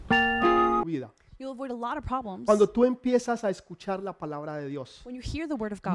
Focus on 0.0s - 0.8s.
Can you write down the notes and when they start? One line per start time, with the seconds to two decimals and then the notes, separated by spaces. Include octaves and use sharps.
0.11 A#3 A#4 G5 A6 F7
0.42 C#4 F4 G#4 D#6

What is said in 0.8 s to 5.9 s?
vida. You'll avoid a lot of problems Cuando tú empiezas a escuchar la palabra de Dios, when you hear the word of God.